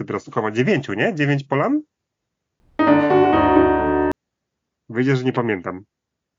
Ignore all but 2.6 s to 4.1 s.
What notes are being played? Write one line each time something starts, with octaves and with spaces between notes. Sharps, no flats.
D#4
D3 D4
D3 F#4
F#4
D2 D#4
D2 D#4
D3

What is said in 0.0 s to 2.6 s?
teraz słuchać, dziewięciu, nie? Dziewięć polan?